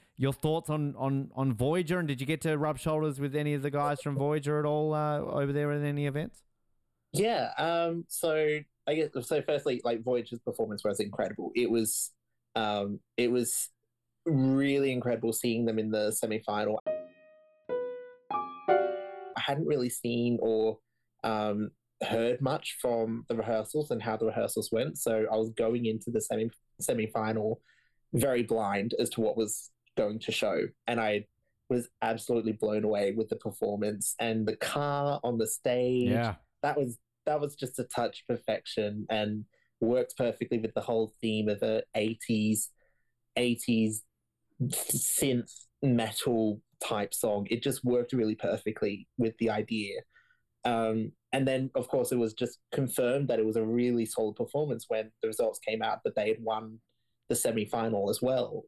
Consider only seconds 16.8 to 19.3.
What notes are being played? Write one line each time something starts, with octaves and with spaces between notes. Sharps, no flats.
D#5
B4
G#5 D6
F#4 G4 D5 F5 F#5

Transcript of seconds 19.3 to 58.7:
I hadn't really seen or um heard much from the rehearsals and how the rehearsals went. So I was going into the semi semi-final very blind as to what was going to show, and I was absolutely blown away with the performance and the car on the stage. Yeah. that was that was just a touch perfection and worked perfectly with the whole theme of a 80s 80s synth metal type song. It just worked really perfectly with the idea. Um, and then of course it was just confirmed that it was a really solid performance when the results came out that they had won the semi-final as well.